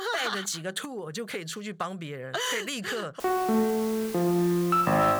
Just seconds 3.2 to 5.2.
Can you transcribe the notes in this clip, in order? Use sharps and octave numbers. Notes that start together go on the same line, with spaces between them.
F#4
A3
F3
E6
G#1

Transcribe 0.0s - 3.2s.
带着几个兔，我就可以出去帮别人，可以立刻。